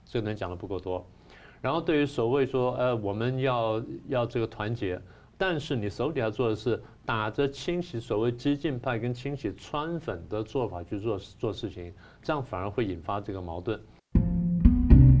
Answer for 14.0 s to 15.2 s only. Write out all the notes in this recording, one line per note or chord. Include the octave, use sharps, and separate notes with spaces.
F3
B3
C2 D4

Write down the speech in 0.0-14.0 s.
这个能讲的不够多。然后对于所谓说呃，我们要要这个团结，但是你手底下做的是打着清洗所谓激进派跟清洗川粉的做法去做做事情，这样反而会引发这个矛盾。